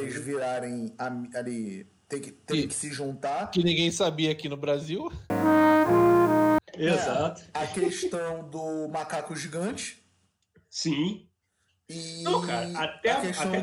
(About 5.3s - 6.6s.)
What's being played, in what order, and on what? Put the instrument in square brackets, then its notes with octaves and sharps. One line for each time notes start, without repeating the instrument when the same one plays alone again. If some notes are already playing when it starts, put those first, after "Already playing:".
Already playing: [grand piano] G#2 F#3 A#3 C#4
[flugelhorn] D#4
[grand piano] A#2 F3 G#3 [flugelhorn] F4
[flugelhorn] D#4